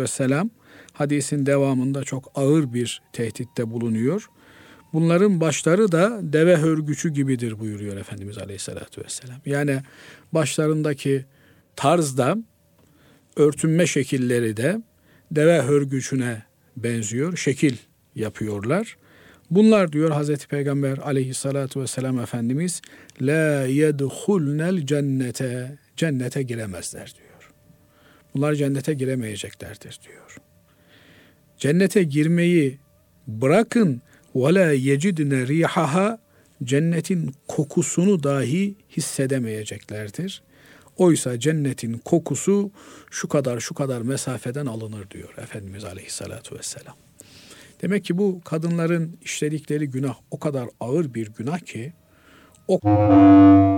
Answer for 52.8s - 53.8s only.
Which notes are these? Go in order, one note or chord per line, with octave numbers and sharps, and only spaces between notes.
G#2
G#2
G2